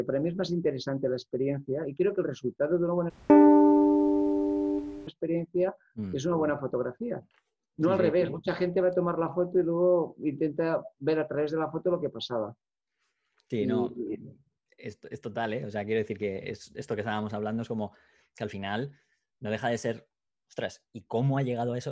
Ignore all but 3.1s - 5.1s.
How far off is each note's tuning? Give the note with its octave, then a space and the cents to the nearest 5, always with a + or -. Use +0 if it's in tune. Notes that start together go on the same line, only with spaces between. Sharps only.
D4 +15 G4 +25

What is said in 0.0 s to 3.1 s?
Para mí es más interesante la experiencia y creo que el resultado de una buena